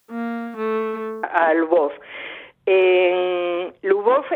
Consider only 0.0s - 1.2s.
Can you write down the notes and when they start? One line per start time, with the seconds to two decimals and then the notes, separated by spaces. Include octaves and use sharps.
0.11 A#3
0.57 A3